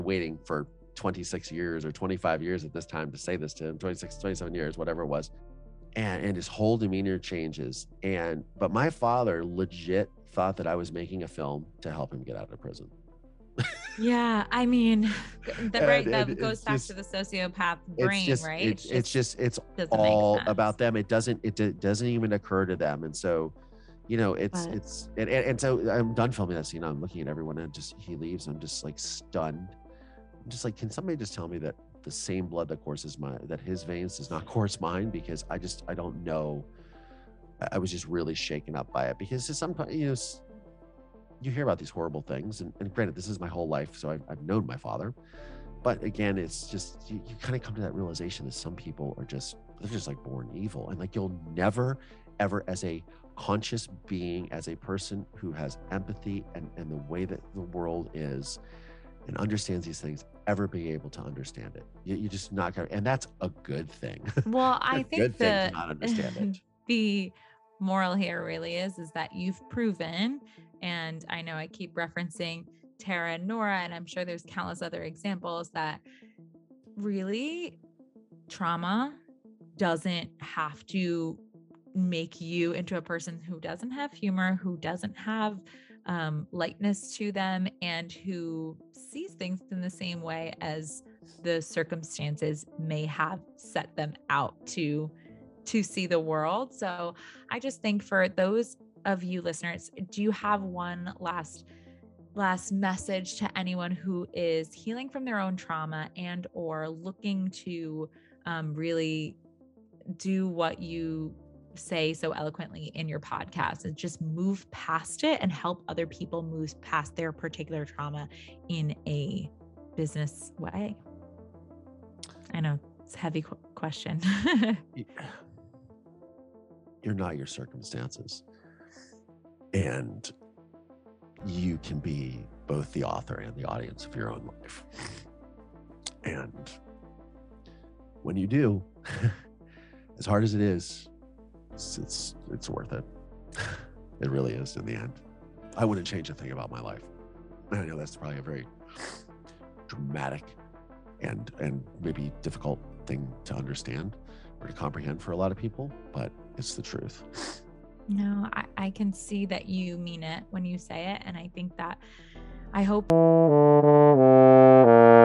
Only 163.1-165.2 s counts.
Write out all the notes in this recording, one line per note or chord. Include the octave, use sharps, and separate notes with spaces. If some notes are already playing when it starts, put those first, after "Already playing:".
Already playing: E3
D3
D3
C3
A#2